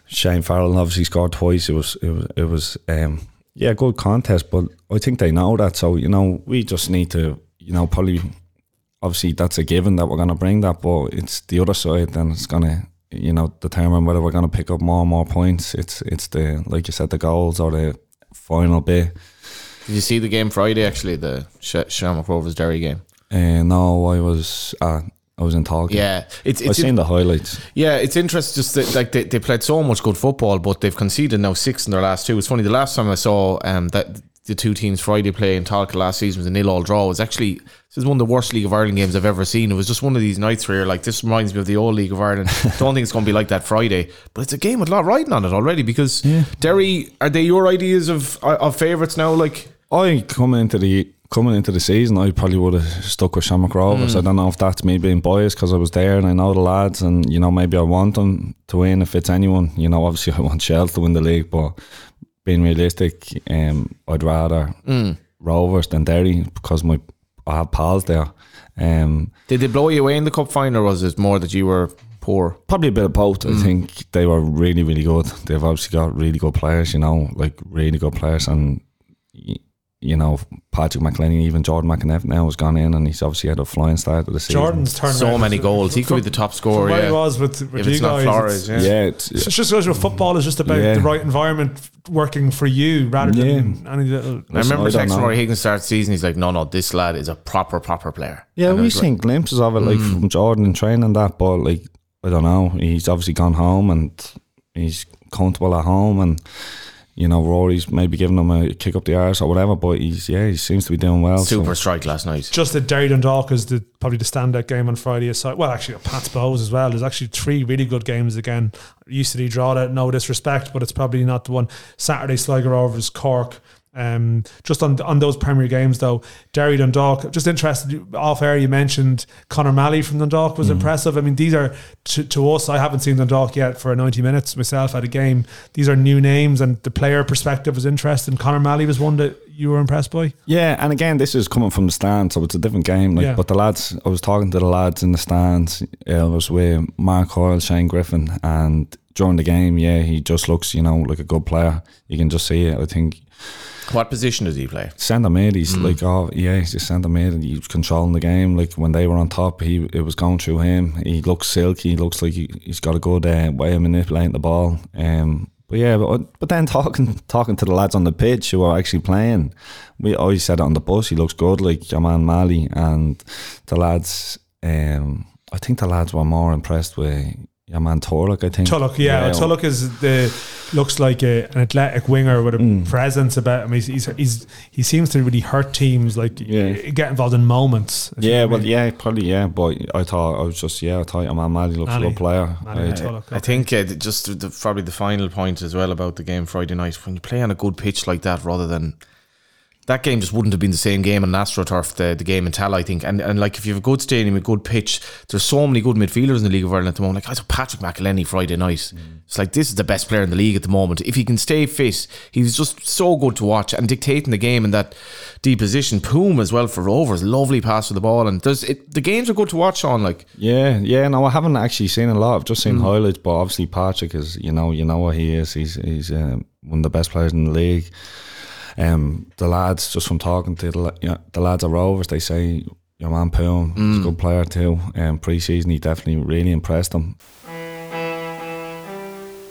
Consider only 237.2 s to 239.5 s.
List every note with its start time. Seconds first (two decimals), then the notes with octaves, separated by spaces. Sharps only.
237.45 E3
237.92 E3
238.38 E3
238.84 G3